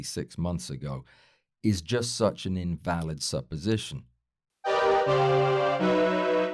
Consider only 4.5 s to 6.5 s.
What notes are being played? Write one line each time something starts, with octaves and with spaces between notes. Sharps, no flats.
G4 A#4 B4 D5 D#5 G5
C#3 G4 C5 D5 F5
F#3 D#4 B4 E5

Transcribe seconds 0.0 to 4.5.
six months ago is just such an invalid supposition.